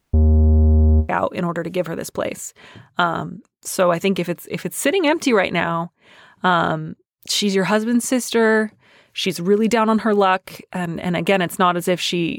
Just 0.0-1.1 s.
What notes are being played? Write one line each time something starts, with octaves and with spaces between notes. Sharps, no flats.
D#2